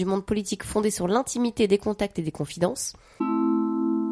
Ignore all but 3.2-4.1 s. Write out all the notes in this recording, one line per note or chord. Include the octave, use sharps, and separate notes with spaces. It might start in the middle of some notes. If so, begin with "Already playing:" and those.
Already playing: A3 C4 E4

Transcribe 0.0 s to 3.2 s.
monde politique fondée sur l'intimité des contacts et des confidences,